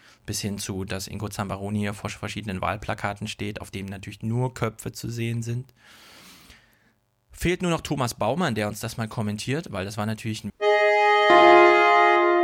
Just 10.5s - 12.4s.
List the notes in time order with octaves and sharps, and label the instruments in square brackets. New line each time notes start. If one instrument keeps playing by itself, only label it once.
[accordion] G#4 D#5
[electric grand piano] F4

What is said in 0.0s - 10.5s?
bis hin zu, dass Ingo Zambaroni vor verschiedenen Wahlplakaten steht, auf dem natürlich nur Köpfe zu sehen sind. Fehlt nur noch Thomas Baumann, der uns das mal kommentiert, weil das war natürlich ein